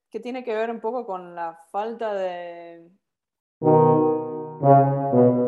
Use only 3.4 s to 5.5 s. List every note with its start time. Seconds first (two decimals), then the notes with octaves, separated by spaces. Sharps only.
3.63 B2 D#3
4.62 C#3
5.12 B2